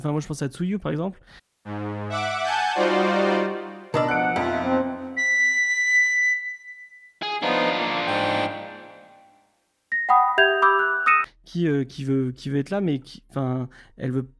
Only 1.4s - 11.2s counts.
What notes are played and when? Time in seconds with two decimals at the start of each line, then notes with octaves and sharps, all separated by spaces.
1.65 G#2
2.10 E5 F#5 D6
2.44 F#5 G#5 A5 G6
2.75 G3 D#4 F4 F#4 C5 D5
3.94 B2 D4 A#4 D5 D#5 E6
4.08 F3 F#5 F#6 D7
4.36 B1 F2 F4 E5
4.63 C4
5.17 B6
7.23 G#4
7.42 F3 B3 D4 D#4 F4
7.77 A#3
8.07 G#2 G5
9.92 A#6
10.09 F#5 G5 B5 D#6
10.38 G4 E5 G6 G#6 F7
10.62 B5 D6 E6 G6
10.79 F#6
11.06 D#6 E6 A#6 C#7 D#7 E7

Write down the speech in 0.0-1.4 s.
Enfin, moi, je pense à Tsuyu par exemple,